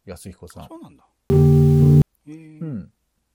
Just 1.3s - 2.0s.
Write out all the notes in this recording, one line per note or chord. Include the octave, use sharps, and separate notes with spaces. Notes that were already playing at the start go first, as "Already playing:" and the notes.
Already playing: F2 D3 A#3 G4
D3 A#3